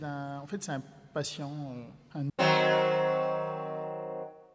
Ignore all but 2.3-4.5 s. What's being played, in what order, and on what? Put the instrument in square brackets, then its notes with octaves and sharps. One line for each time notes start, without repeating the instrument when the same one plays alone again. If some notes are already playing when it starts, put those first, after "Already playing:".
[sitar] D#3 F#3 C4